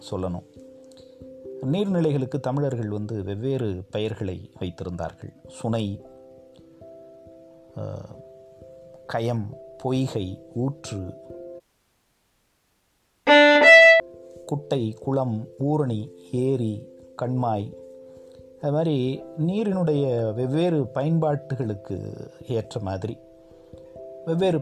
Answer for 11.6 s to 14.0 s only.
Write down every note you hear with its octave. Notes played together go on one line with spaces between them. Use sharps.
D4
E5